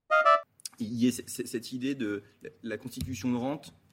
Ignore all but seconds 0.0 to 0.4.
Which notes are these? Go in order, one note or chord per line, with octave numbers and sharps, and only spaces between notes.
D#5 F5
D5 E5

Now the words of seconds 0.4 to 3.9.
il y ait cette idée de la constitution de rente